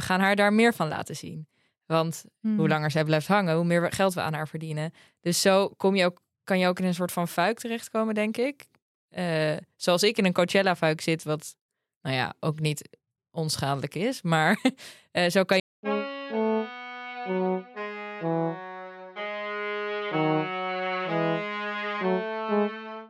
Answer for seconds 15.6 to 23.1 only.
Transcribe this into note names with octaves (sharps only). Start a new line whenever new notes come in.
G#3 C#4
A3 B3
F#3
G#3
E3 F#3
G#3
D#3 F#3
E3 G#3
F#3 A3
G#3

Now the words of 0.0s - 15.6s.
gaan haar daar meer van laten zien. Want Hmm. hoe langer zij blijft hangen, hoe meer geld we aan haar verdienen. Dus zo kom je ook, kan je ook in een soort van fuik terechtkomen, denk ik. Eh, zoals ik in een Coachella-fuik zit, wat nou ja, ook niet onschadelijk is. Maar eh, zo kan